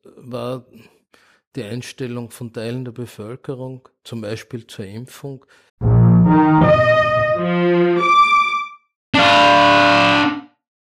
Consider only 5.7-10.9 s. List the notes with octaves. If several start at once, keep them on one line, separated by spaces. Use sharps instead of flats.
A#1
D#3
D#5
F3
D6
D4 F5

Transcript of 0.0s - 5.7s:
war die Einstellung von Teilen der Bevölkerung, zum Beispiel zur Impfung.